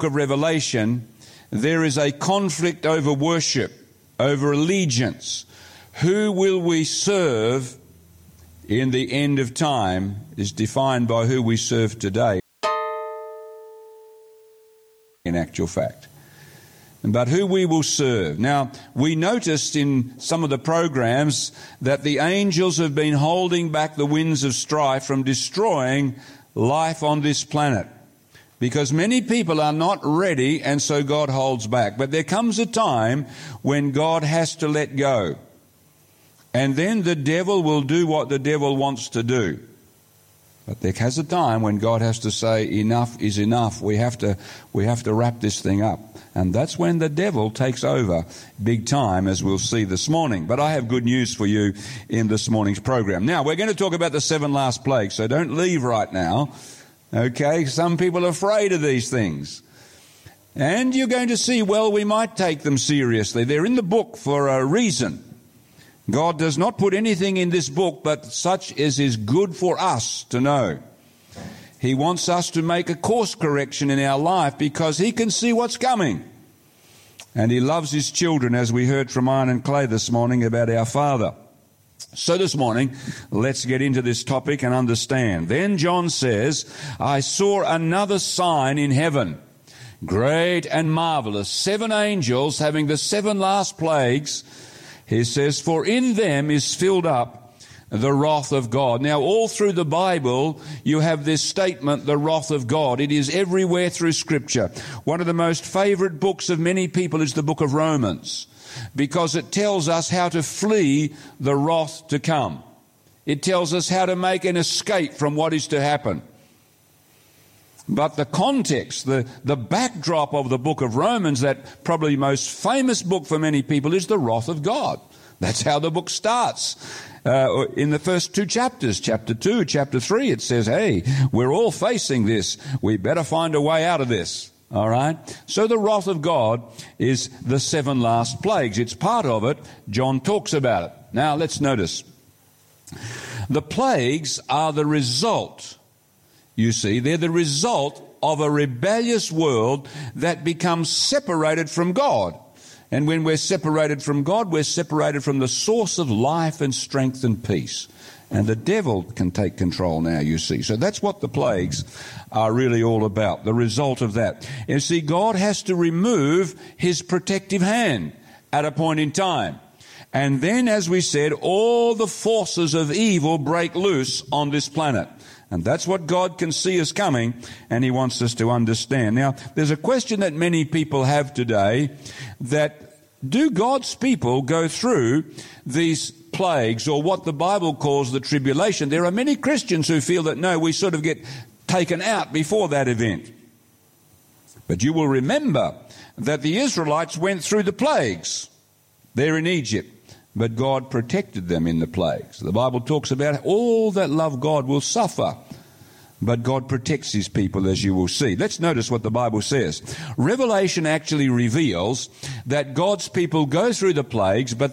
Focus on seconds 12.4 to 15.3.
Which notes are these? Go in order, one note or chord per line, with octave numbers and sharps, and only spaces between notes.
A4 D#5 C6